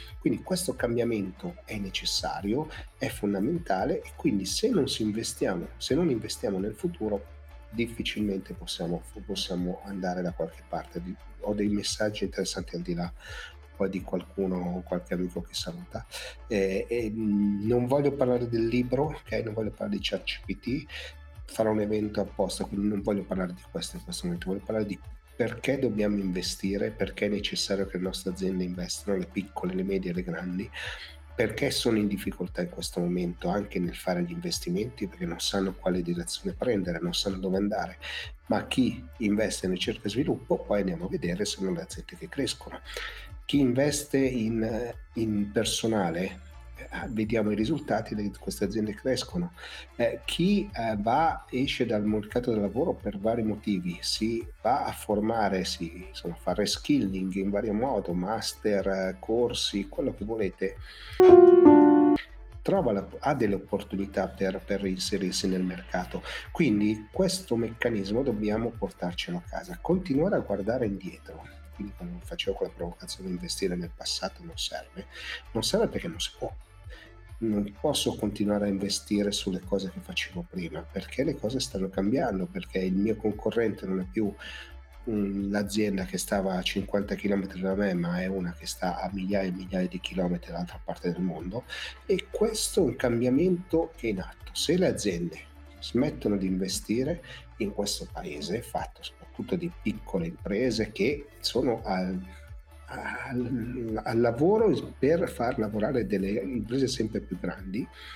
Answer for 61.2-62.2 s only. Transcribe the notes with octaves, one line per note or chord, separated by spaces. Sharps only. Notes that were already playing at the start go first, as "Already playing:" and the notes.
Already playing: F#4
F4
D4